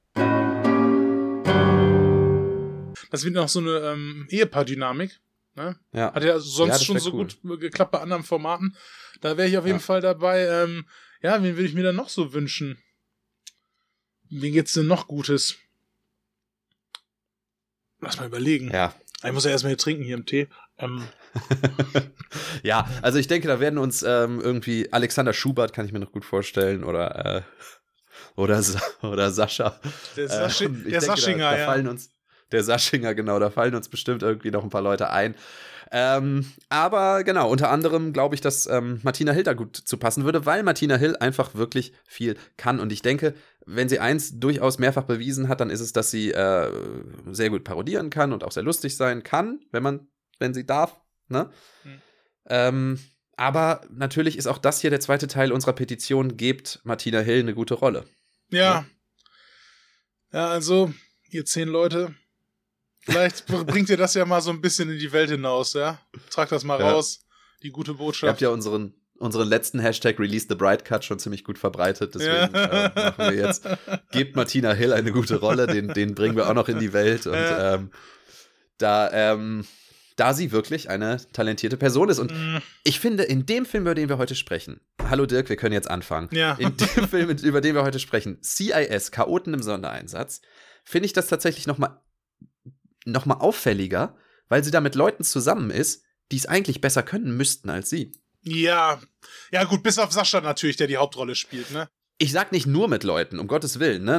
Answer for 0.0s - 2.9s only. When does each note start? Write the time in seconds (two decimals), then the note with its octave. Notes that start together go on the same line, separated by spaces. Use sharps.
0.16 A2 C#4 F#4 D#5
0.64 A#3 C#4 G4
1.45 D2 G2 F#3 G3 C6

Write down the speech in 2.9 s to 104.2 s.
das wird noch so eine ähm, Ehepaar-Dynamik. Ne? Ja. Hat ja sonst ja, schon so cool. gut geklappt bei anderen Formaten. Da wäre ich auf jeden Fall dabei. Ähm, ja, wen würde ich mir dann noch so wünschen? Wen geht's denn noch Gutes? Lass mal überlegen. Ja. Ich muss ja erstmal hier trinken hier im Tee. Ähm. ja, also ich denke, da werden uns ähm, irgendwie Alexander Schubert kann ich mir noch gut vorstellen oder äh, oder oder Sascha. Der, Sasch äh, der denke, Saschinger, da, da fallen uns der Saschinger, genau, da fallen uns bestimmt irgendwie noch ein paar Leute ein. Ähm, aber genau, unter anderem glaube ich, dass ähm, Martina Hill da gut zu passen würde, weil Martina Hill einfach wirklich viel kann. Und ich denke, wenn sie eins durchaus mehrfach bewiesen hat, dann ist es, dass sie äh, sehr gut parodieren kann und auch sehr lustig sein kann, wenn man, wenn sie darf. Ne? Mhm. Ähm, aber natürlich ist auch das hier der zweite Teil unserer Petition, gebt Martina Hill eine gute Rolle. Ja. Ja, also, ihr zehn Leute, Vielleicht bringt ihr das ja mal so ein bisschen in die Welt hinaus, ja? Trag das mal ja. raus. Die gute Botschaft. Ihr habt ja unseren, unseren letzten Hashtag Release the Bright Cut schon ziemlich gut verbreitet. Deswegen ja. äh, machen wir jetzt, gebt Martina Hill eine gute Rolle, den, den bringen wir auch noch in die Welt. Und ja. ähm, da, ähm, da sie wirklich eine talentierte Person ist. Und mm. ich finde, in dem Film, über den wir heute sprechen, hallo Dirk, wir können jetzt anfangen. Ja. In dem Film, über den wir heute sprechen, CIS, Chaoten im Sondereinsatz, finde ich das tatsächlich noch mal noch mal auffälliger, weil sie da mit Leuten zusammen ist, die es eigentlich besser können müssten als sie. Ja, ja gut, bis auf Sascha natürlich, der die Hauptrolle spielt, ne? Ich sag nicht nur mit Leuten, um Gottes Willen, ne?